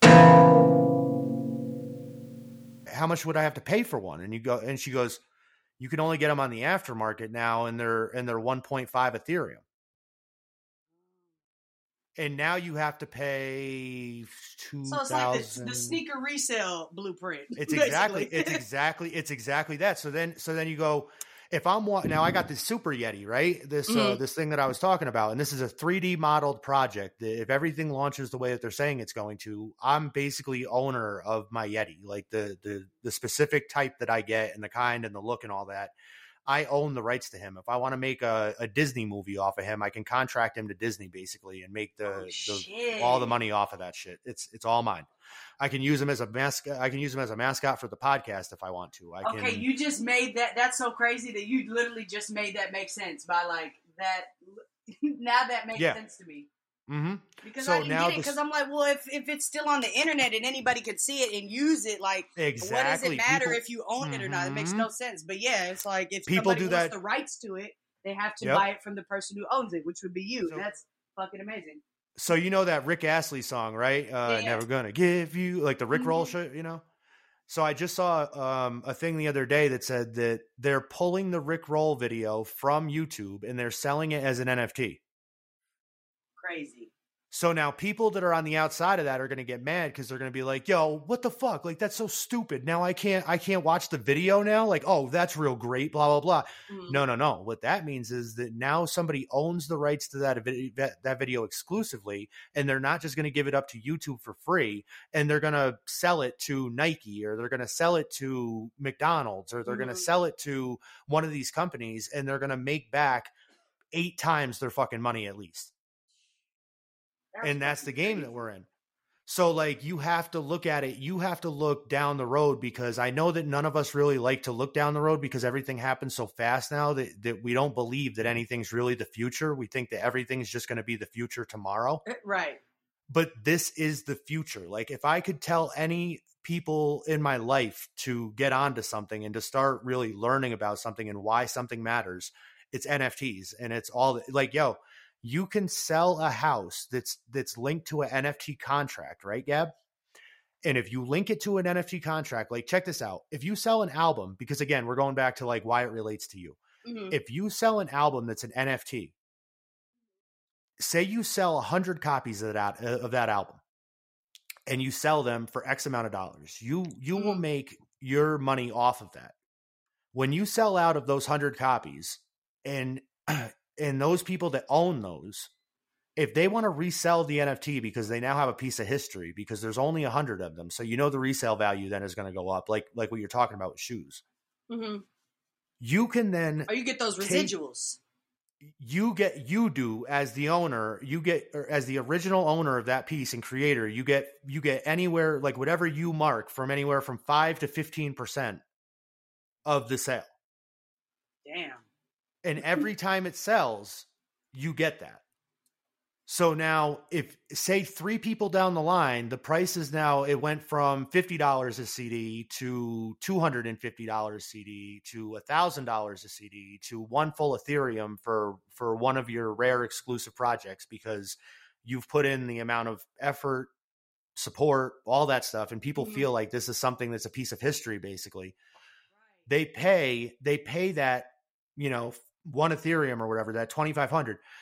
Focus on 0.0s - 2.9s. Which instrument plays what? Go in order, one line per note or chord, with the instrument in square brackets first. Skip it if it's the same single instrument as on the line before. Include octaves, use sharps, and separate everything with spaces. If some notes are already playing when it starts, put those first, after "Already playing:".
[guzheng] A#2 C#3 E3 F3 A#3 B3